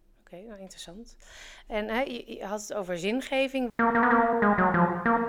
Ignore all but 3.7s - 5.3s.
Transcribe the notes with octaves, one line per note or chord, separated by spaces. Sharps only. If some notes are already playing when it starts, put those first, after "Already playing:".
A#3
A#3
B3
A#3
G#3
F#3
F3
A#3